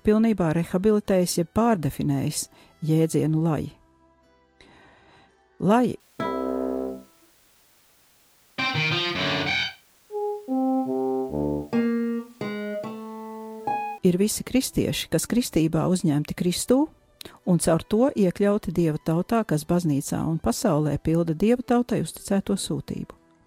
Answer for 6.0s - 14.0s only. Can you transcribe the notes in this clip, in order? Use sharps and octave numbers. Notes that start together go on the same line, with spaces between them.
C2 E4
C4 G5
D#3
F3
F#2 D3
F#5 G5
G#4
C4
C3
D2
A#3
G#3
A3
G#5